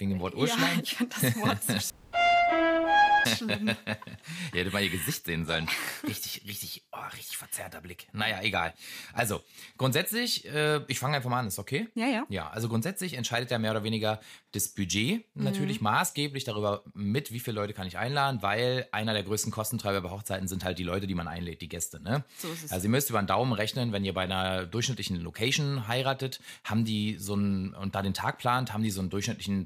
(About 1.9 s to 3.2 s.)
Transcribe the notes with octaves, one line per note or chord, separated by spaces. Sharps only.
F5
E4
G#5